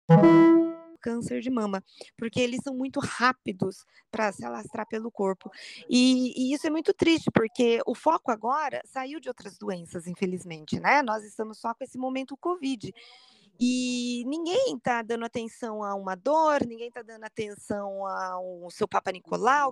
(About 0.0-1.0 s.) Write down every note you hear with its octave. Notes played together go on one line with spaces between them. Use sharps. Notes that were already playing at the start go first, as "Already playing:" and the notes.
E3
G#3
E4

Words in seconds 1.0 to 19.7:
câncer de mama, porque eles são muito rápidos para se alastrar pelo corpo. E, e isso é muito triste, porque o foco agora saiu de outras doenças, infelizmente, né? Nós nós estamos só com esse momento Covid. E ninguém está dando atenção a uma dor, ninguém está dando atenção ao seu Papa Nicolau,